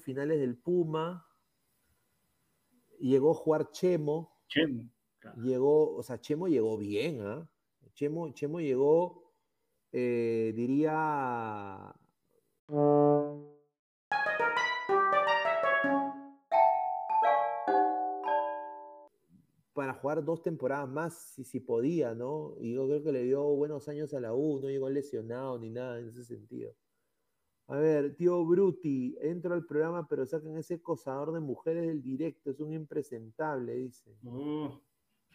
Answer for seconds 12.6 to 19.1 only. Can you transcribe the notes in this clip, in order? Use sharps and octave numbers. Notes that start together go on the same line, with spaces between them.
D3
G#5
D#5
A#4
B5
G4
D5
A#5
E5
C#5
C#4
E5 F#5 G5 A5 A#5
A5
A#4 D5 F5 G#5 C#6
D#4 G4 C5 D#5 F#5
D5 A5 B5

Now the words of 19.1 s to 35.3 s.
para jugar dos temporadas más, si, si podía, ¿no? Y yo creo que le dio buenos años a la U, no llegó lesionado ni nada en ese sentido. A ver, tío Bruti, entro al programa, pero saquen ese cosador de mujeres del directo, es un impresentable, dice. Oh,